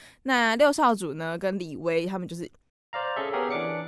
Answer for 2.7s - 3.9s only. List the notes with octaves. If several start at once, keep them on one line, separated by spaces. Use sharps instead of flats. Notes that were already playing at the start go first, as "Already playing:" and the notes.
C5 D5 F5 A#5
C#4 G#4 A4 E5
B3 C#4 G4 G#4 A#4
E3 D4 D6 C#7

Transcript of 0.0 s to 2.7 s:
那六少主呢跟李薇他们就是